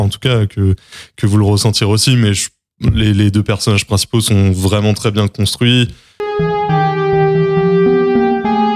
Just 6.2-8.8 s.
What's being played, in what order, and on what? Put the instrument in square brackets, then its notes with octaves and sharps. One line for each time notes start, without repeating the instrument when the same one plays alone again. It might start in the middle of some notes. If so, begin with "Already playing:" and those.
Already playing: [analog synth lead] G#4
[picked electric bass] E3
[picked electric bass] D#3 [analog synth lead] G4
[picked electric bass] D#3
E3
F3
B3
A#3
[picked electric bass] A3 [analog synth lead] G#4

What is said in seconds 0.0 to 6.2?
en tout cas que que vous le ressentirez aussi. Mais je- les les deux personnages principaux sont vraiment très bien construits.